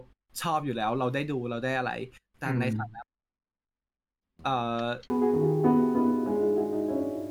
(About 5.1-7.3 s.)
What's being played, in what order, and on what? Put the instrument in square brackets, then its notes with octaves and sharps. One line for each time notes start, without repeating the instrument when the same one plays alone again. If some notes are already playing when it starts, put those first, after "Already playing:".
Already playing: [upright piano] B3 [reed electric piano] F#4 G#4
[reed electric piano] F#4 G#4
[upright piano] D#3
[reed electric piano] F4 G4
[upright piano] B3 [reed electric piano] E4 F#4
[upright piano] B3 [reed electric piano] D#4 F4
[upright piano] G#3 [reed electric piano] D4 E4
[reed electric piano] D#4 F4
[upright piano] G#3 [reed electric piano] E4 F#4
[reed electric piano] D#4 F4
[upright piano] C#4 [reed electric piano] D4 E4